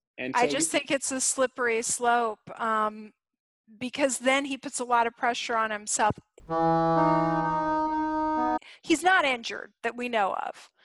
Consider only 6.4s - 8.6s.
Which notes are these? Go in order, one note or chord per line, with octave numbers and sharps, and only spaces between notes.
E3
D#4
D#4
D#4
B3